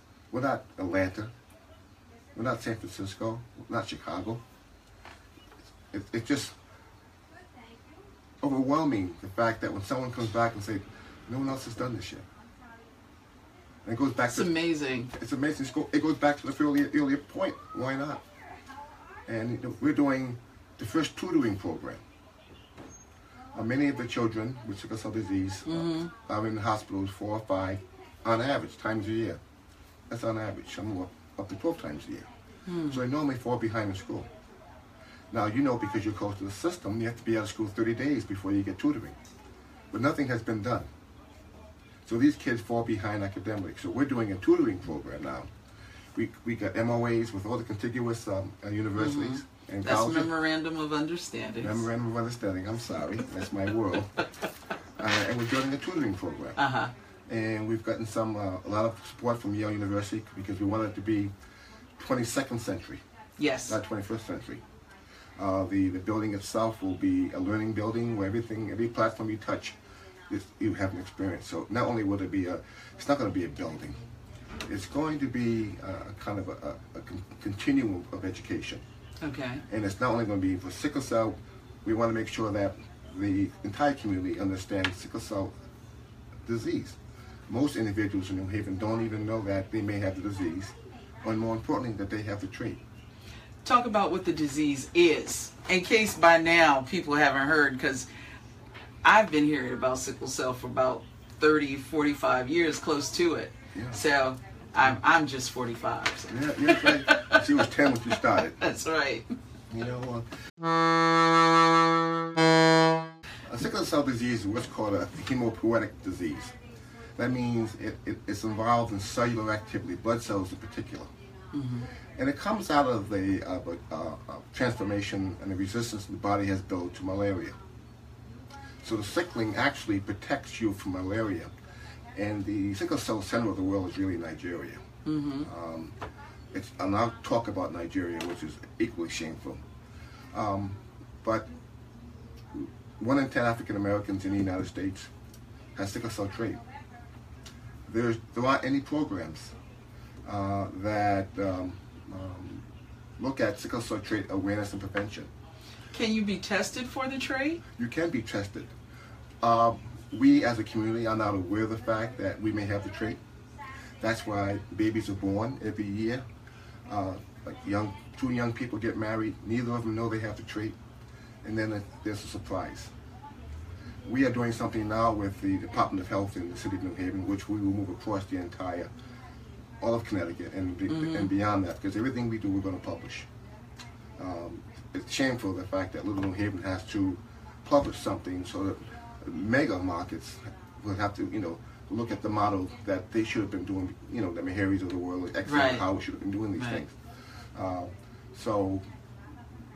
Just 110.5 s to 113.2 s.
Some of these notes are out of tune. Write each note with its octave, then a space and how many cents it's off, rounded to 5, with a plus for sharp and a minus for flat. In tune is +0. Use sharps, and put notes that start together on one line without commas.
E3 +0
E3 -30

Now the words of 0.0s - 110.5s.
We're not Atlanta. We're not San Francisco. We're not Chicago. It's It, it's just overwhelming the fact that when someone comes back and say, no one else has done this yet. And it goes back It's to amazing. it's amazing. It's go- It goes back to the earlier, earlier point. Why not? And we're doing the first tutoring program. Uh, many of the children with sickle cell disease uh, are in hospitals four or five, on average, times a year. That's on average. Some are up to 12 times a year. So they normally fall behind in school. Now, you know because you're close to the system, you have to be out of school 30 days before you get tutoring. But nothing has been done. So these kids fall behind academically. So we're doing a tutoring program now. We, we got MOAs with all the contiguous um, uh, universities and That's colleges. memorandum of understanding. Memorandum of Understanding. I'm sorry, that's my world. uh, and we're doing a tutoring program. Uh huh. And we've gotten some uh, a lot of support from Yale University because we want it to be 22nd century, Yes. not 21st century. Uh, the the building itself will be a learning building where everything, every platform you touch, is, you have an experience. So not only will it be a, it's not going to be a building. It's going to be a, kind of a, a, a continuum of education. Okay. And it's not only going to be for sickle cell, we want to make sure that the entire community understands sickle cell disease. Most individuals in New Haven don't even know that they may have the disease, or more importantly, that they have the trait. Talk about what the disease is, in case by now people haven't heard, because I've been hearing about sickle cell for about 30, 45 years, close to it. Yeah. So I'm, I'm just 45. So. Yeah, yeah, right. she was 10 when she started. That's right. You know, uh,